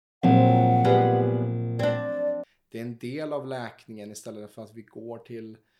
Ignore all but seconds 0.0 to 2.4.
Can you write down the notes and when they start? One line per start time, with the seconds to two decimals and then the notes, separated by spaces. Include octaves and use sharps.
0.24 A#1 F3 F#3 C4 F#5
0.85 G3 G#3 B3
1.79 C4 D4 D5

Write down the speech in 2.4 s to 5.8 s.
Det är en del av läkningen istället för att vi går till